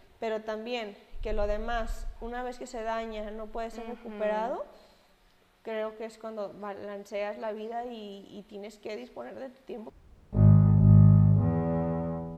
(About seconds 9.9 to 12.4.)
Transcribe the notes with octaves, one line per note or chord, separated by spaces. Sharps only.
G#1
G#1
E2